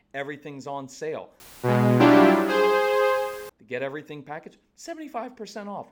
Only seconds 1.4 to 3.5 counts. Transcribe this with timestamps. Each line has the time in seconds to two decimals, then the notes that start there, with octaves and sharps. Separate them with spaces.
1.63 B2 G#3
1.99 F#3 G3 D4 E4 F4 G4
2.47 G#4 C5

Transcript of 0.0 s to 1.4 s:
Everything's on sale.